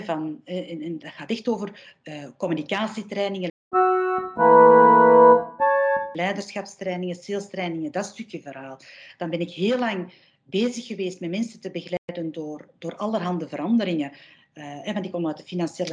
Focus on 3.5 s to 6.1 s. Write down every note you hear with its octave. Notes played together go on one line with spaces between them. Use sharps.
F#4 E6
E3 A3 A#3 B4
C#5 A5